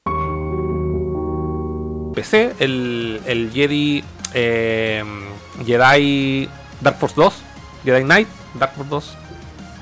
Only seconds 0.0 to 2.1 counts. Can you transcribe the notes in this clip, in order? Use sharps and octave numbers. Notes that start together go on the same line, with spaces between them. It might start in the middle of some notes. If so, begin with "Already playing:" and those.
D#2 C#6
D#3
F#3
D#2
D#2
D#3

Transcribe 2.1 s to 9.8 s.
PC, el, el Jedi, eh, Jedi Dark Force 2, Jedi Knight, Dark Force 2.